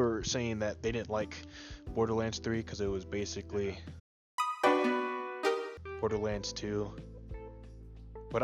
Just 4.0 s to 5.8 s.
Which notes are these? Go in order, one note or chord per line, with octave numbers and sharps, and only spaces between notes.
B5 D#6
D4 F#4 B4 D5 G5
B3
D#4 G4 A#4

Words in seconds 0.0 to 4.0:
are saying that they didn't like Borderlands 3 because it was basically